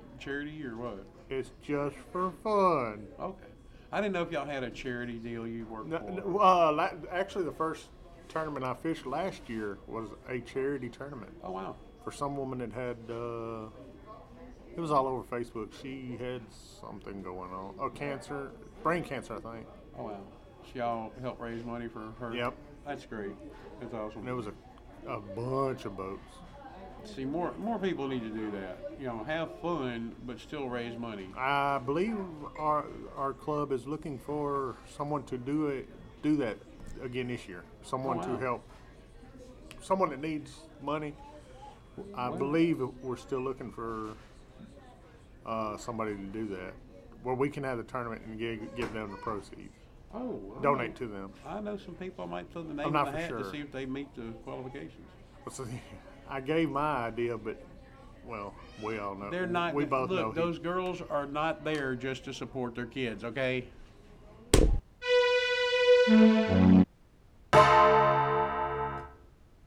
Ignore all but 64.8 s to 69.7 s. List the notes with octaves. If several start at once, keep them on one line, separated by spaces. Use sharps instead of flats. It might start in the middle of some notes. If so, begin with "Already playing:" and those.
B4
A3
F#2
C#2 A4 D#5 C6